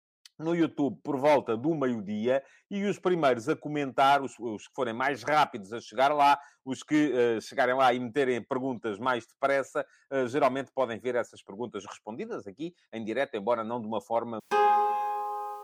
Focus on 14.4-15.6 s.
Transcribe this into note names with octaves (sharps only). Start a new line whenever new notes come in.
G#4 C5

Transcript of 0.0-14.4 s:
no YouTube por volta do meio-dia e os primeiros a comentar, os, os, que forem mais rápidos a chegar lá, os que uh, chegarem lá e meterem perguntas mais depressa, uh, geralmente podem ver essas perguntas respondidas aqui em direto, embora não de uma forma